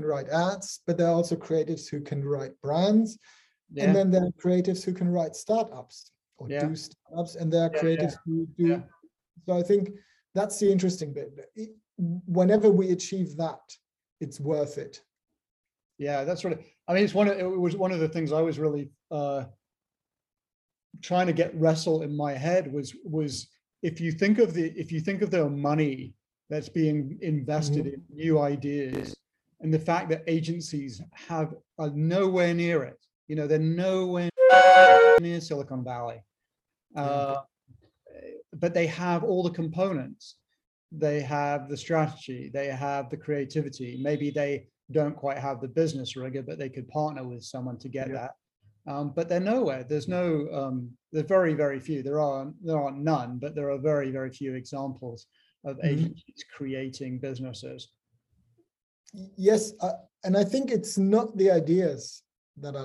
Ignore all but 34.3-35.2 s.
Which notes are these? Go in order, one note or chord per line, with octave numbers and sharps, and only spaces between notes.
C5
C#5 F#5
C#5
C#5
A#4